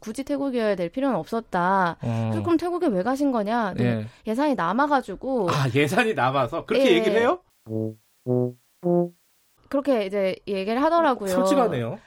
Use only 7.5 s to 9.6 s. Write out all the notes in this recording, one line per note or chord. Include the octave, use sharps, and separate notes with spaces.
A2
B2
F3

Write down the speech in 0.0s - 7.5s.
굳이 태국이어야 될 필요는 없었다. 어. 그럼 태국에 왜 가신 거냐? 네. 예산이 남아가지고 아 예산이 남아서 그렇게 예, 얘기를 해요?